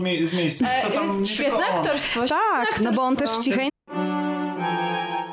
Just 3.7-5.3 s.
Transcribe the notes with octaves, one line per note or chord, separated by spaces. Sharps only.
F#3 D4
E3 F3 A4 G5 G#5 A#5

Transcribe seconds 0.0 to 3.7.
mie- z miejsca. To tam jest świetne aktorstwo. Tak, świetne no bo on też w. Cichej